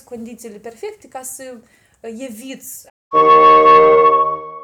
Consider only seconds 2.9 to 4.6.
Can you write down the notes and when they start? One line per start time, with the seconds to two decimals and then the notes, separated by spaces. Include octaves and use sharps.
3.14 D#2 D#3 C#6